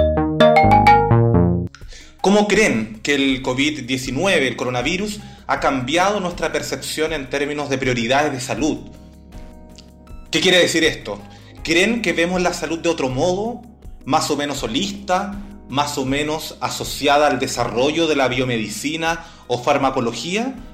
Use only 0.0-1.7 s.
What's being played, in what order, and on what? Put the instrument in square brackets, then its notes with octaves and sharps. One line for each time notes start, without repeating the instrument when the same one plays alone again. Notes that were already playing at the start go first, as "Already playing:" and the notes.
Already playing: [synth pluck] D#2 [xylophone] D#5
[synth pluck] D#3
[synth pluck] A#3 [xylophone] D#5
[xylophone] G5
[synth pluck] G#1
[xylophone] G#5
[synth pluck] A#4 [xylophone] G#5
[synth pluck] A#2
F2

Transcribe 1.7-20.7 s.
¿Cómo creen que el COVID-19, el coronavirus, ha cambiado nuestra percepción en términos de prioridades de salud? ¿Qué quiere decir esto? ¿Creen que vemos la salud de otro modo? ¿Más o menos holista? ¿Más o menos asociada al desarrollo de la biomedicina o farmacología?